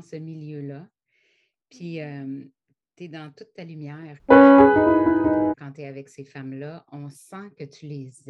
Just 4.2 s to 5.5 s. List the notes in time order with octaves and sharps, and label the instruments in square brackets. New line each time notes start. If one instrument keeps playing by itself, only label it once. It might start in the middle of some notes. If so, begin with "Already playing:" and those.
[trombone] C#4 [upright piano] B4
[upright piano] G#4
D#4
E4
E4
D#4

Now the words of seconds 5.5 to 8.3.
quand tu es avec ces femmes-là. On sent que tu les